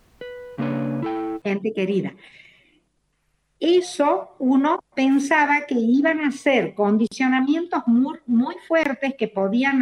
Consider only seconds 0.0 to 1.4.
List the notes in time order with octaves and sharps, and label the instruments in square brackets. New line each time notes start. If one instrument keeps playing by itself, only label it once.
[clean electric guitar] B4
C#3 A#3 D4 B4 C#5
E4 A4 G5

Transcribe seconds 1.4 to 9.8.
gente querida. Eso uno pensaba que iban a ser condicionamientos muy, muy fuertes que podían